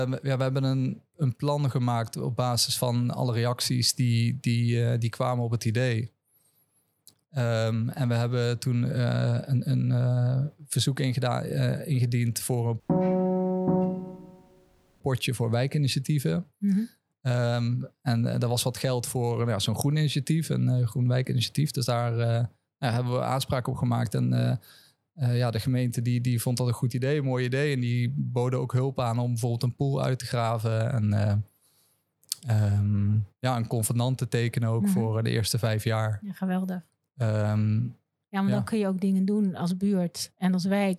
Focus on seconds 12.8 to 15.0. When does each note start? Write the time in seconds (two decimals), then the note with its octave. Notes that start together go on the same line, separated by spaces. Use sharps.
12.90 F#3
13.68 F#3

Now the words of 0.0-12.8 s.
ja, we hebben een, een plan gemaakt op basis van alle reacties die, die, eh, die kwamen op het idee. Ehm, en we hebben toen eh, een, een eh, verzoek ingeda- eh, ingediend voor een